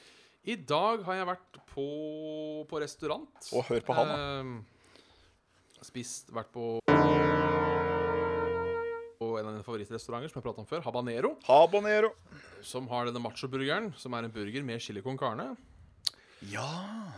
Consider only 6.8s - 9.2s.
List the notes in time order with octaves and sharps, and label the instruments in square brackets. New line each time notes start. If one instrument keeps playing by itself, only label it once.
[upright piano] F1 D#3 D#4 [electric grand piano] D3 [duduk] A#4